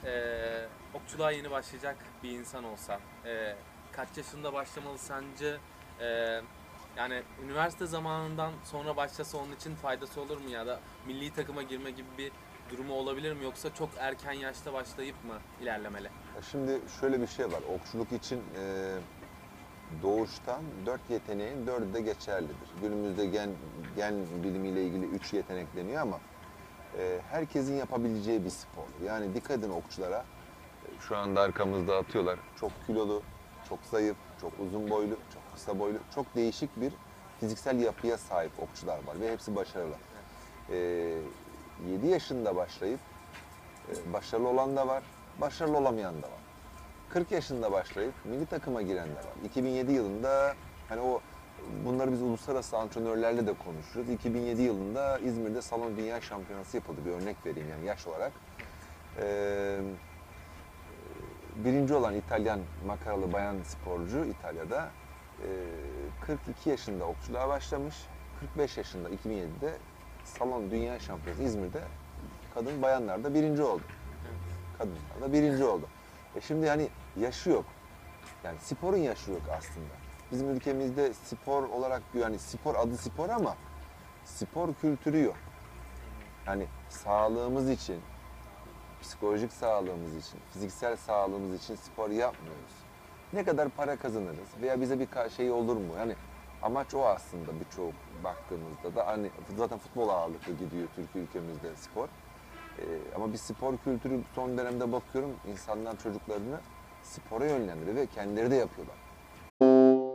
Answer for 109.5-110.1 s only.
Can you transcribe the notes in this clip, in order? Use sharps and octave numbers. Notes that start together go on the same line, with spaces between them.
C3